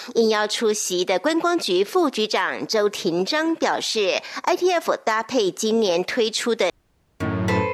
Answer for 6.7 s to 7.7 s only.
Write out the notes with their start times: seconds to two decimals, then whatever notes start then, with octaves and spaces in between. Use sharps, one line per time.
7.20 F#2 A2 D#3
7.48 A4 B4 C5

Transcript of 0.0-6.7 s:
应邀出席的观光局副局长周廷章表示，ITF 搭配今年推出的。